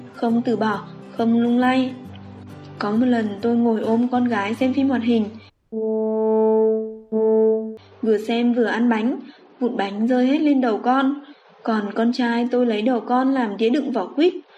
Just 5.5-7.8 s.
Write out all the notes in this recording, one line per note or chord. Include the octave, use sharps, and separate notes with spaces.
A3
A3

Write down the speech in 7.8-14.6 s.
vừa xem vừa ăn bánh, vụt bánh rơi hết lên đầu con. Còn con trai tôi lấy đầu con làm đĩa đựng vỏ quýt.